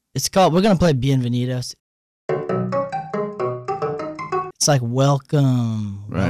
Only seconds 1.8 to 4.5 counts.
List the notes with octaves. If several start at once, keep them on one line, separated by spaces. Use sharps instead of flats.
D2
B1
C#4
G5
G#3
B2
G4
D3
D#4
C6
F#4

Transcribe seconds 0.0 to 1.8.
it's called. We're gonna play Bienvenidos.